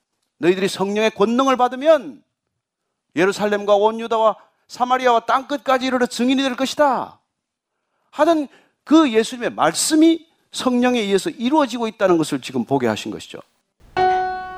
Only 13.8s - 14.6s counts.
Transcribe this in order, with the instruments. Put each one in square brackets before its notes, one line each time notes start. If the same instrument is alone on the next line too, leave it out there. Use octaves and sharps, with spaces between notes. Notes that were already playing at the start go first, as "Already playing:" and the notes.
[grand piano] F#4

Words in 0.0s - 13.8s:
너희들이 성령의 권능을 받으면 예루살렘과 온 유다와 사마리아와 땅 끝까지 이르러 증인이 될 것이다. 하던 그 예수님의 말씀이 성령에 의해서 이루어지고 있다는 것을 지금 보게 하신 것이죠.